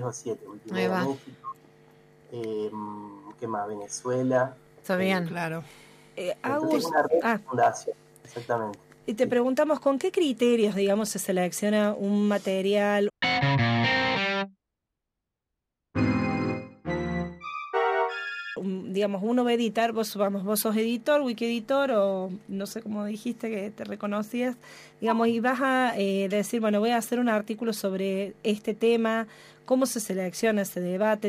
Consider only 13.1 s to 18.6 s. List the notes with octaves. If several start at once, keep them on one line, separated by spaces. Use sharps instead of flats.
C4 F#5
C#3
A#2
C4 A#4
G3
E2 G#2 B2 C4 C7 D#7
D#2 F3 B6
D6 D#6
G4 A#4 E5 F#5 A#5 C#6
F6 G#6 A6 D#7